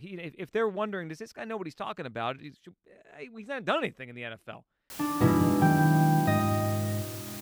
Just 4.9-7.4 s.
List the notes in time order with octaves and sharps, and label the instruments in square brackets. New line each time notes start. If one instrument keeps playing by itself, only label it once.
[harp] D4
[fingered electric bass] F#1 G#2 F3 [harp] B2 G#3 E4
[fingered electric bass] D#3 F#3 [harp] G5
[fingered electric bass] G#2 [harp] D#5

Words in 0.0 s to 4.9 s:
He, if, if they're wondering, does this guy know what he's talking about? He's, eh, he's not done anything in the NFL.